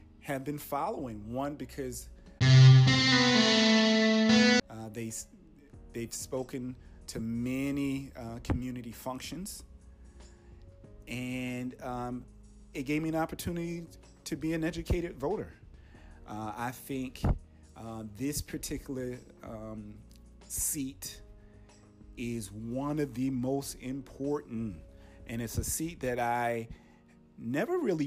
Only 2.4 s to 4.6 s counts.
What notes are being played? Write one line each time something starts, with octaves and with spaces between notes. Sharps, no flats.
C3
C4
B3
A3
B3